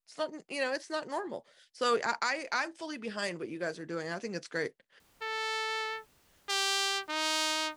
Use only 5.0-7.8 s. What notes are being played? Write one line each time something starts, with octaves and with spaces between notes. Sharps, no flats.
A4
G4
D#4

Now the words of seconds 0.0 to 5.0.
It's not, you know, it's not normal. So I, I am fully behind what you guys are doing. I think it's great.